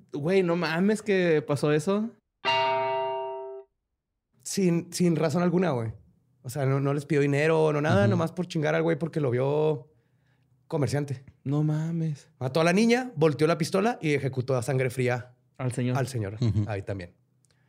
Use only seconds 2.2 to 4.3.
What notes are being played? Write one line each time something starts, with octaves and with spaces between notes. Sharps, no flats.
G4 E5 A#5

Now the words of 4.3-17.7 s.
Sin, sin razón alguna, güey. O sea, no, no les pidió dinero, no nada, nomás por chingar al güey porque lo vio comerciante. No mames. Mató a la niña, volteó la pistola y ejecutó a sangre fría Al señor. al señor. Ahí también.